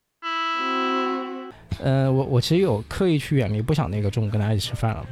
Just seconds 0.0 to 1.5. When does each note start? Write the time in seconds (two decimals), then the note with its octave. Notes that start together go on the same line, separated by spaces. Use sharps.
0.24 E4
0.59 C4 F#4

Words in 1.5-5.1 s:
呃，我我其实有刻意去远离，不想那个中午跟他一起吃饭了。